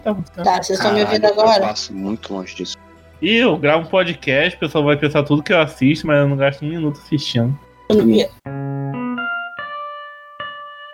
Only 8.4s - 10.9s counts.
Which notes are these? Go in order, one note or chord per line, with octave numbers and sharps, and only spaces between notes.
C#3
B3
F5
D5
D5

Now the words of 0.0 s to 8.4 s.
tá acontecendo. Tá, vocês estão me ouvindo Caralho, Eu agora? passo muito longe disso. E eu gravo um podcast, o pessoal vai pensar tudo que eu assisto, mas eu não gasto um minuto assistindo.